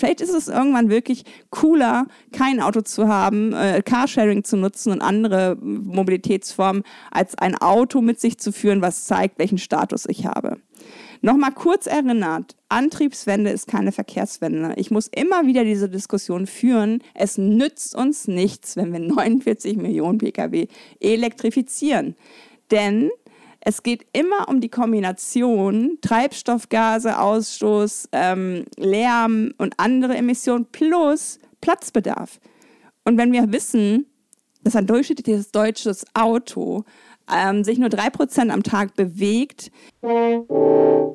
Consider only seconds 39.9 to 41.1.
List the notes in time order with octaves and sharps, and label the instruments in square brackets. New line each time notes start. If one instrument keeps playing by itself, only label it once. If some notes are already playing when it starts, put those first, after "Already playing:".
[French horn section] A#3
B2 D#3 C#4 G4 A4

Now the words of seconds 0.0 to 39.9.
Vielleicht ist es irgendwann wirklich cooler, kein Auto zu haben, äh, Carsharing zu nutzen und andere Mobilitätsformen, als ein Auto mit sich zu führen, was zeigt, welchen Status ich habe. Nochmal kurz erinnert, Antriebswende ist keine Verkehrswende. Ich muss immer wieder diese Diskussion führen. Es nützt uns nichts, wenn wir 49 Millionen Pkw elektrifizieren. Denn es geht immer um die Kombination Treibstoffgase, Ausstoß, ähm, Lärm und andere Emissionen plus Platzbedarf. Und wenn wir wissen, dass ein durchschnittliches deutsches Auto ähm, sich nur drei Prozent am Tag bewegt